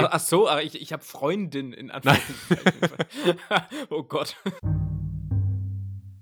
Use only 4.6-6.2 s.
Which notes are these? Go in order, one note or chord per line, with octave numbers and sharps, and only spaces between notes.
B1 G2 D3 D#3
G2 C4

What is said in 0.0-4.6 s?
Ach, ach so, aber ich, ich habe Freundin in Anführungszeichen. oh Gott.